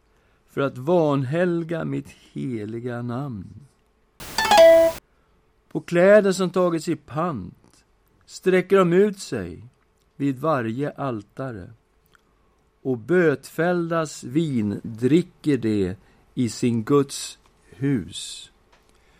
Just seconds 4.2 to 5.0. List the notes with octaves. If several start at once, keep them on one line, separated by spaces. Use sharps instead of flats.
A5
A4
G#5
E4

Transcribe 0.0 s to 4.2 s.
för att vanhelga mitt heliga namn.